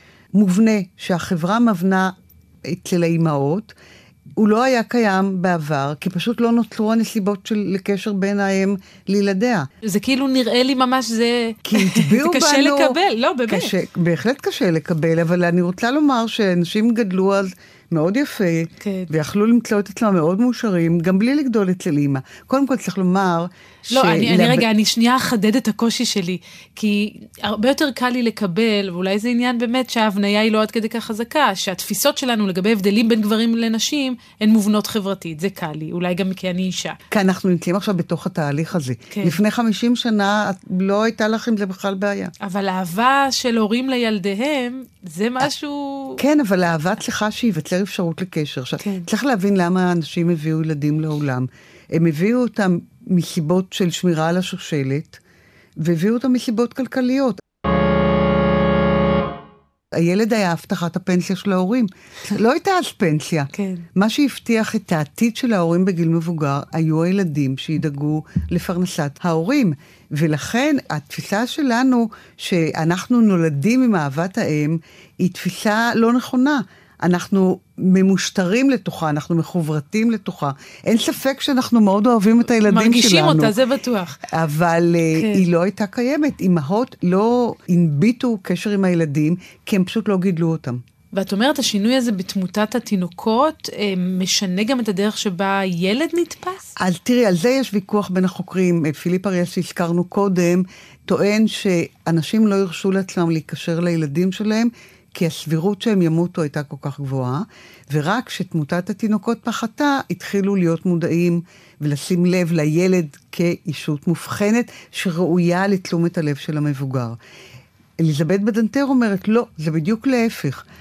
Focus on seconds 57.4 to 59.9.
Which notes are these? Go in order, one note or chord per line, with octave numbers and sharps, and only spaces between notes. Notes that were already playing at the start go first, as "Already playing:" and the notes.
D2 F3 G#3 C#5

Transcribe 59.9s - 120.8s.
הילד היה הבטחת הפנסיה של ההורים. לא הייתה אז פנסיה. כן. מה שהבטיח את העתיד של ההורים בגיל מבוגר, היו הילדים שידאגו לפרנסת ההורים. ולכן התפיסה שלנו, שאנחנו נולדים עם אהבת האם, היא תפיסה לא נכונה. אנחנו ממושטרים לתוכה, אנחנו מחוברתים לתוכה. אין ספק שאנחנו מאוד אוהבים את הילדים מרגישים שלנו. אותה, זה בטוח. אבל כן. כן. היא לא הייתה קיימת. אימהות לא הנביטו קשר עם הילדים, כי הם פשוט לא גידלו אותם. ואת אומרת, השינוי הזה בתמותת התינוקות אה, משנה גם את הדרך שבה ילד נתפס? אז תראי, על זה יש ויכוח בין החוקרים. פיליפ אריאל שהזכרנו קודם, טוען שאנשים לא הרשו לעצמם להיקשר לילדים שלהם, כי הסבירות שהם ימותו הייתה כל כך גבוהה, ורק כשתמותת התינוקות פחתה, התחילו להיות מודעים ולשים לב לילד כאישות מובחנת, שראויה לתשומת הלב של המבוגר. אליזבת בדנטר אומרת, לא, זה בדיוק להפך.